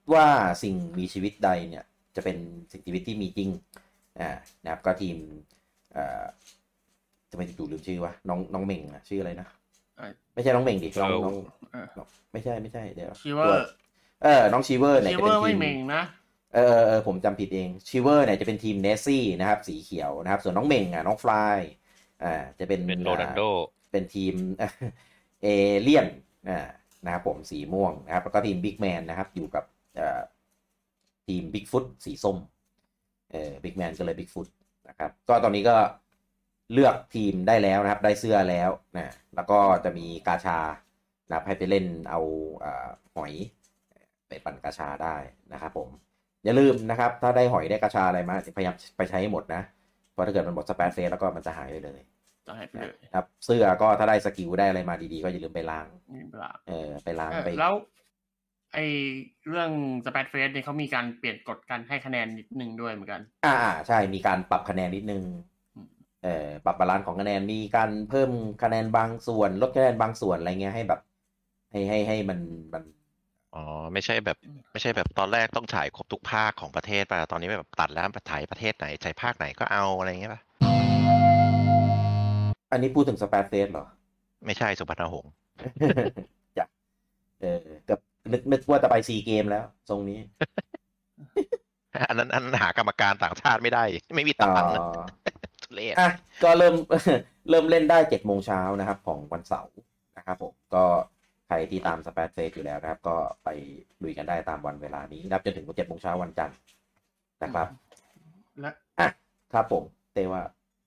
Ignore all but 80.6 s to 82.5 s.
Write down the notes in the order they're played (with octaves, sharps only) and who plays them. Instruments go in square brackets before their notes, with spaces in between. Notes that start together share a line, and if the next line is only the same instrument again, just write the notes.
[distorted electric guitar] G#2 [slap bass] B2 D#3 B3 [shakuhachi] F5